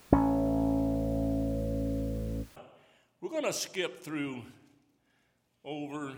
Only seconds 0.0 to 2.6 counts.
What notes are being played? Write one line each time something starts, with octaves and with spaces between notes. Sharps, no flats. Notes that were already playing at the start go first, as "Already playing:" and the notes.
A1 C#4